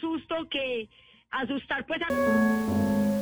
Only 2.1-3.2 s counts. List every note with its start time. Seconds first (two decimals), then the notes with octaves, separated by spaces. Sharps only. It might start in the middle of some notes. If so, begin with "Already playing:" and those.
Already playing: E2 C#5
2.26 A3
2.68 G#1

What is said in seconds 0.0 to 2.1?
susto que, asustar pues a